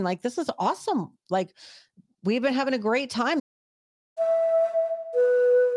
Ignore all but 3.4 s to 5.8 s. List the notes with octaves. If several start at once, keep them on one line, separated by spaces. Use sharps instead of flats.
E5
B4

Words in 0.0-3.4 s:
Like this is awesome. Like we've been having a great time.